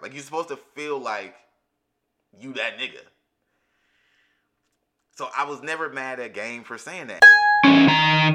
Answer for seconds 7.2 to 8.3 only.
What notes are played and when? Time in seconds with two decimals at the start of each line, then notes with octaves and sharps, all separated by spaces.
7.22 G#5
7.64 E2 C#4
7.87 D#3 A#5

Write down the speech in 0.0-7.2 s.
Like you're supposed to feel like you that nigga. So I was never mad at Game for saying that.